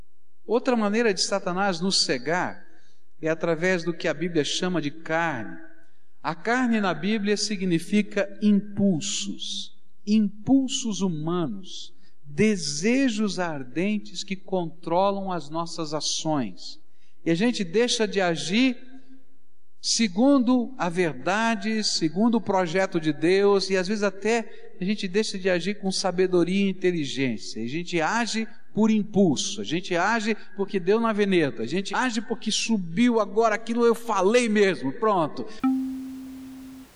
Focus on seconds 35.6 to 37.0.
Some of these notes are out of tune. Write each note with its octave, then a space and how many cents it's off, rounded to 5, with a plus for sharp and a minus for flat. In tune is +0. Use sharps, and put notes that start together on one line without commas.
C4 +5